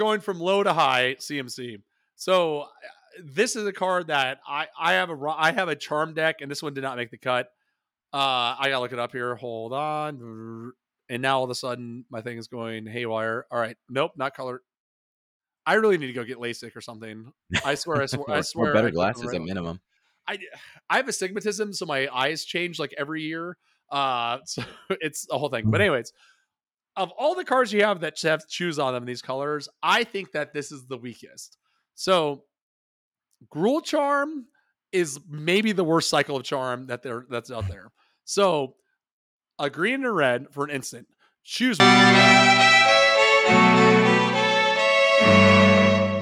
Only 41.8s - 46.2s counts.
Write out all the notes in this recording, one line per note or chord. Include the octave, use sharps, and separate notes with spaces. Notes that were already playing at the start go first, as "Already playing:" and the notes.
Already playing: B2 G3 D5 F#5
E5 G5
E5 G5
C#5 E5
A4 C#5
B2 F#3 A3 F#4 A4
F#4 A4
G4 B4
A4 C#5
C#5 E5
G2 E3 A3